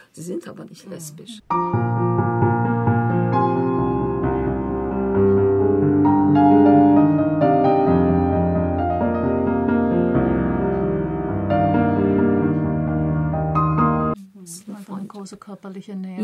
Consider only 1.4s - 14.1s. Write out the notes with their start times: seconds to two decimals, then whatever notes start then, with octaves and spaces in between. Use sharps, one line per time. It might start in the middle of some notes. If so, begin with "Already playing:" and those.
1.50 F3 A#5 D6
1.73 A#2
1.97 F3
2.18 A#2
2.42 A#2
2.65 A#3
2.87 A#2
3.10 F3
3.32 C3 G#5 C6
3.55 C3
3.78 C2
4.00 C3
4.23 C2
4.46 C2
4.69 C3
4.91 G3
5.14 G2
5.38 G2
5.60 G#3
5.82 D3
6.05 G2 G5 A#5
6.28 D3
6.35 F5 G#5
6.51 G#3
6.65 D5 F5
6.73 D3
6.96 D#3 D#5
7.18 D#3 D#5
7.41 C3 D5 F5
7.64 C3 D#5 G5
7.86 F2 D#5
8.09 F2 D#5
8.32 F2 D#5
8.55 F2 D#5
8.78 F3 F5
8.90 D#5
9.00 A#3 D5
9.14 D#5
9.23 C3
9.47 A#3
9.68 A#3
9.91 F3
10.15 C2
10.37 F3
10.59 G3
10.82 D#3
11.05 G3
11.28 G2
11.50 D#3 D5 F5
11.74 A#3
11.96 G3
12.18 A#3
12.41 D#3
12.64 D#2
12.87 D#2
13.10 D#3
13.33 D#2 D#5 G5
13.55 D#3 C6 D#6
13.78 A#3 C6 D#6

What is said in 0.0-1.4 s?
Sie sind aber nicht lesbisch.